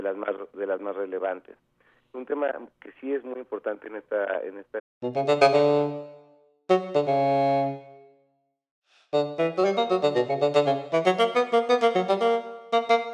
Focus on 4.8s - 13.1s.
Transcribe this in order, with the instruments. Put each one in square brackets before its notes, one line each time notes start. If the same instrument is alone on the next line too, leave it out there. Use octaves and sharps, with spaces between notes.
[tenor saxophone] B2
C#3
D3
C#3
D3
F#3
D3
C#3
D3
E3
F#3
G3
A#3
F#3
D3
B2
C#3
D3
D3
C#3
E3
F#3
A#3
B3
A#3
B3
A#3
F#3
G3
A#3
A#3
A#3